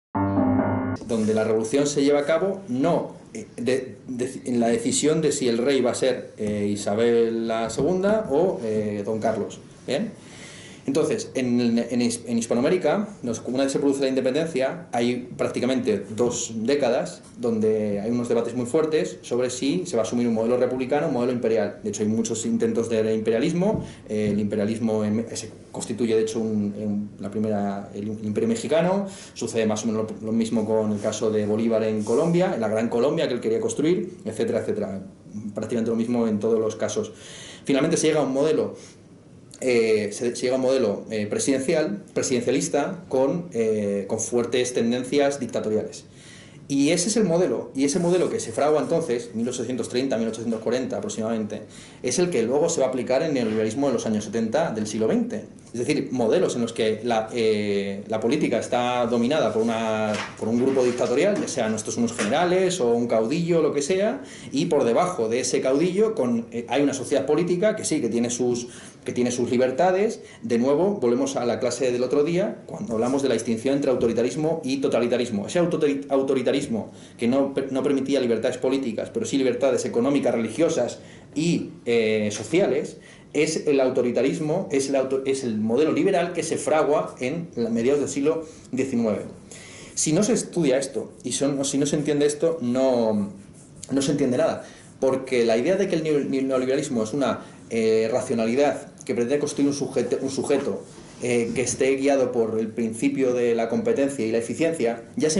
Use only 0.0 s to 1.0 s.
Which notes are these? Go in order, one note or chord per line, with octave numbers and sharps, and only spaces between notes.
G2
G#1
G#1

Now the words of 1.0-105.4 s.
donde la revolución se lleva a cabo no eh, en la decisión de si el rey va a ser Isabel II o Don Carlos. ¿bien? Entonces, en, en, Hispanoamérica, una vez se produce la independencia, hay prácticamente dos décadas donde hay unos debates muy fuertes sobre si se va a asumir un modelo republicano o un modelo imperial. De hecho, hay muchos intentos de imperialismo. el imperialismo se constituye, de hecho, la primera, el, imperio mexicano. Sucede más o menos lo, mismo con el caso de Bolívar en Colombia, en la Gran Colombia que él quería construir, etcétera, etcétera. Prácticamente lo mismo en todos los casos. Finalmente se llega a un modelo eh, se, llega a un modelo eh, presidencial, presidencialista con, eh, con fuertes tendencias dictatoriales. Y ese es el modelo, y ese modelo que se fragua entonces, 1830, 1840 aproximadamente, es el que luego se va a aplicar en el neoliberalismo de los años 70 del siglo XX. Es decir, modelos en los que la, eh, la política está dominada por, una, por un grupo dictatorial, ya sean estos unos generales o un caudillo, lo que sea, y por debajo de ese caudillo con, eh, hay una sociedad política que sí, que tiene, sus, que tiene sus libertades. De nuevo, volvemos a la clase del otro día, cuando hablamos de la distinción entre autoritarismo y totalitarismo. Ese autoritarismo que no, no permitía libertades políticas, pero sí libertades económicas, religiosas y eh, sociales, es el autoritarismo, es el, es el modelo liberal que se fragua en mediados del siglo XIX. Si no se estudia esto y son, si no se entiende esto, no, no se entiende nada. Porque la idea de que el neoliberalismo es una eh, racionalidad que pretende construir un sujeto, un sujeto eh, que esté guiado por el principio de la competencia y la eficiencia, ya se